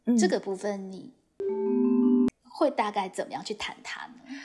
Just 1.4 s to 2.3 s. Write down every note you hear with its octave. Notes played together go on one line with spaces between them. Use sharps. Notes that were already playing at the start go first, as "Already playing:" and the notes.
Already playing: G4
A3
B3
C4
D4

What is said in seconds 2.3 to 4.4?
会大概怎么样去谈它呢？